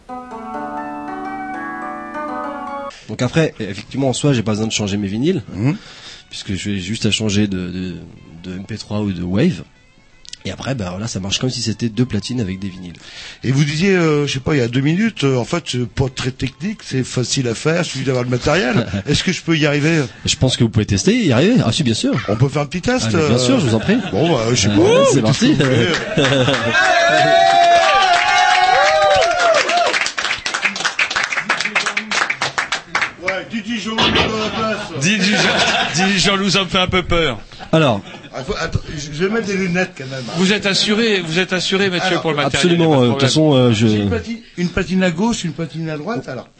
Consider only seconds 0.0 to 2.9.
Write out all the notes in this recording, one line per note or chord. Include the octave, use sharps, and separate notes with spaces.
B3
A3
D3
A5
F#4
F#4
E3
D5
D4
B3
C#4
C#6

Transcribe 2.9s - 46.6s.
Donc après, effectivement, en soi, j'ai pas besoin de changer mes vinyles Mhm. puisque je vais juste à changer de, de de MP3 ou de Wave. Et après, ben voilà, ça marche comme si c'était deux platines avec des vinyles. Et vous disiez, euh, je sais pas, il y a deux minutes, euh, en fait, c'est pas très technique, c'est facile à faire, il suffit d'avoir le matériel. Est-ce que je peux y arriver? Je pense que vous pouvez tester, y arriver. Ah si, bien sûr. On peut faire un petit test Ah, bien euh, sûr, je vous en prie. Bon, bah, je sais pas. c'est mais parti. Ouais, Didi place. Dis, dis, dis, Jean-Loup, ça me fait un peu peur. Alors, attends, je vais mettre des lunettes quand même. Vous êtes assuré, vous êtes assuré, Mathieu, Alors, pour le matériel. absolument. euh, de toute façon, euh, je. J'ai Une patine, une patine à gauche, une patine à droite, alors.